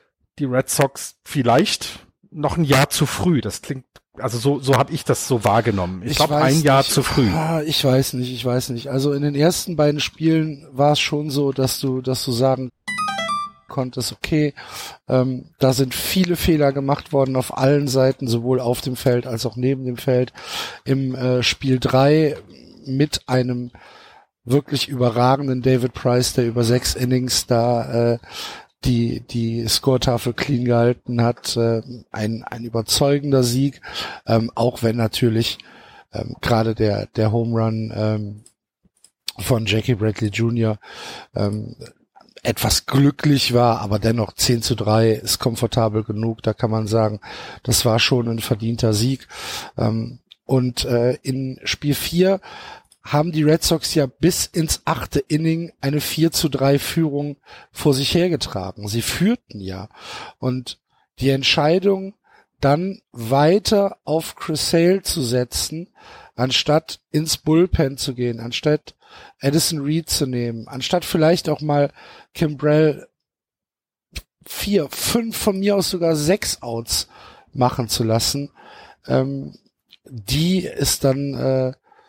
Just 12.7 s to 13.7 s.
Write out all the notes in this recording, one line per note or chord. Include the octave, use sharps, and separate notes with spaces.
B5
D#6
G5
E5
D6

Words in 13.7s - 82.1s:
konntest, okay, ähm, da sind viele Fehler gemacht worden auf allen Seiten, sowohl auf dem Feld als auch neben dem Feld. Im äh, Spiel drei mit einem wirklich überragenden David Price, der über sechs Innings da äh, die die Scoretafel clean gehalten hat, äh, ein ein überzeugender Sieg, ähm, auch wenn natürlich ähm, gerade der der Home Run ähm, von Jackie Bradley Jr. Ähm, etwas glücklich war, aber dennoch 10 zu 3 ist komfortabel genug. Da kann man sagen, das war schon ein verdienter Sieg. Ähm, und äh, in Spiel 4 haben die Red Sox ja bis ins achte Inning eine 4 zu 3 Führung vor sich hergetragen. Sie führten ja. Und die Entscheidung, dann weiter auf Chris Sale zu setzen, anstatt ins Bullpen zu gehen, anstatt Addison Reed zu nehmen, anstatt vielleicht auch mal Kimbrell vier, fünf, von mir aus sogar sechs Outs machen zu lassen, ähm, die ist dann, äh,